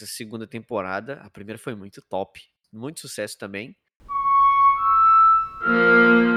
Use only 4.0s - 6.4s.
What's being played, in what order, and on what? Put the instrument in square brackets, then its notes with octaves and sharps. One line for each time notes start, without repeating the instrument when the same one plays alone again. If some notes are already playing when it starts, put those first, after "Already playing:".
[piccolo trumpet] C#6
E6
[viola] F3 A#3 [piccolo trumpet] F6